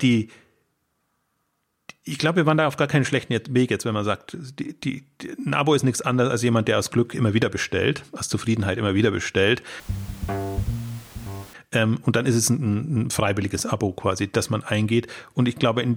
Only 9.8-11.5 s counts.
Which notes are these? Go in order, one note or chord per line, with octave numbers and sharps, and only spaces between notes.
G2
G2
F2
G2
G2
A#2
A#2
G2